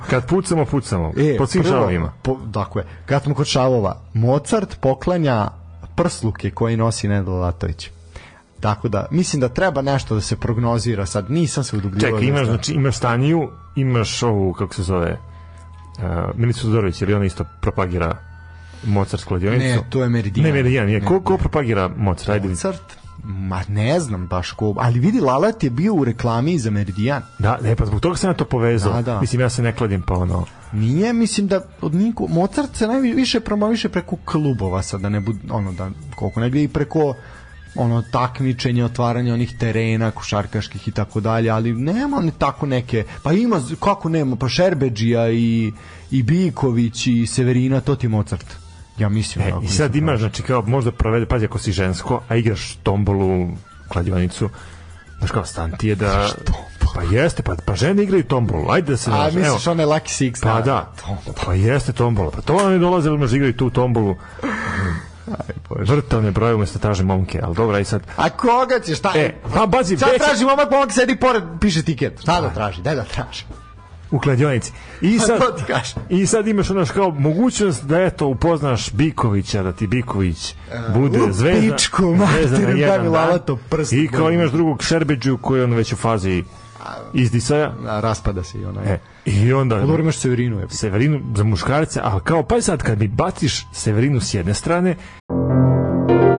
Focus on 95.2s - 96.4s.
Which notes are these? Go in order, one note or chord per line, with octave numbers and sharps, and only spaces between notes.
F1
C3
F1
F2
F1 F4 A#4
G4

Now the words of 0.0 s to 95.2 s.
Kad pucamo, pucamo. E, po svim prvo, šalovima. Po, dakle, kad smo kod šavova, Mozart poklanja prsluke koji nosi Nenad Lalatović. Tako da, mislim da treba nešto da se prognozira sad. Nisam se udubljivao. Čekaj, da imaš, znači, imaš Staniju, imaš ovu, kako se zove, uh, Milicu Todorović, jer ona isto propagira Mozart kladionicu. Ne, to je Meridian. Ne, Meridian, nije. Ko, ko propagira Mozart? Ajde. Mozart? Ma ne znam baš ko, ali vidi Lalat je bio u reklami za Meridian. Da, ne, pa zbog toga sam ja to povezao. Da, da. Mislim, ja se ne kladim, pa ono... Nije, mislim da od niko, Mozart se najviše promoviše preko klubova sad, da ne bude, ono, da, koliko negdje i preko ono takmičenja, otvaranja onih terena košarkaških i tako dalje, ali nema ni tako neke, pa ima, kako nema, pa Šerbeđija i, i Biković i Severina, to ti Mozart. Ja mislim. E, tako I sad imaš, znači, kao možda provede, pazi, ako si žensko, a igraš tombolu, kladionicu, znaš kao, stan ti je da... Pa jeste, pa, pa žene igraju tombolu, ajde da se... A znaš, evo, misliš one Lucky Six? Pa da, pa jeste tombola. Pa to oni dolaze, možda igraju tu tombolu. Vrtavne broje umesto traže momke, ali dobra i sad... A koga ćeš, šta? E, pa bazi, Sad već traži momak, momak sedi pored, piše tiket. Šta da traži? Daj da traži. U kladionici. I sad. I sad imaš onaš kao mogućnost da eto upoznaš Bikovića, da ti Biković bude u zvezda. pičku, zvezda na jedan dan. prst. I kao imaš drugog Šerbeđu koji je on već u fazi izdisaja. A, raspada se i ona. E, I onda... Dobro imaš Severinu. Je. Severinu za muškarce, a kao pa sad kad mi baciš Severinu s jedne strane